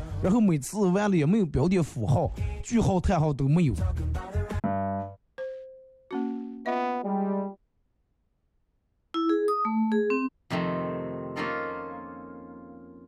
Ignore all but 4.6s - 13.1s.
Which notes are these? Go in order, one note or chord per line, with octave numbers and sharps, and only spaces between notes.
G2
C5
A#3 C#4 F#4
B3 F4 D#5 E5
G3 G#3
E4
G#4
D#6
A3
G#4
C4
F2 C3 D#3 A3
A#3 C#4 D#4 F4 A4 A#4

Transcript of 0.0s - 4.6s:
然后每次完了也没有标点符号、句号、叹号都没有，